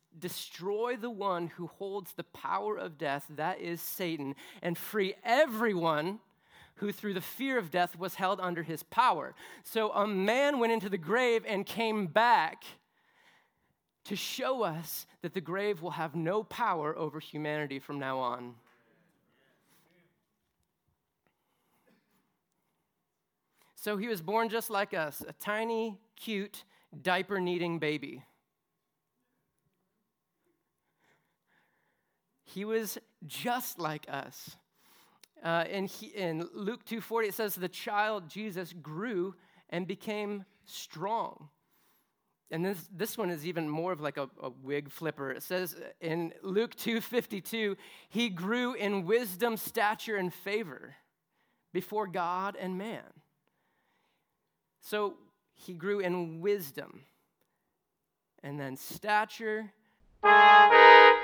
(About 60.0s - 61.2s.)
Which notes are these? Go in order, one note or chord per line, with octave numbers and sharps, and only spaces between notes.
G#3 A3 G#4
D#4 G#4 A#4 B4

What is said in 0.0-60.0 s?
destroy the one who holds the power of death, that is Satan, and free everyone who through the fear of death was held under his power. So a man went into the grave and came back to show us that the grave will have no power over humanity from now on. So he was born just like us, a tiny, cute, diaper needing baby. He was just like us. Uh, he, in Luke 2.40, it says, the child Jesus grew and became strong. And this, this one is even more of like a, a wig flipper. It says in Luke 2.52, he grew in wisdom, stature, and favor before God and man. So he grew in wisdom and then stature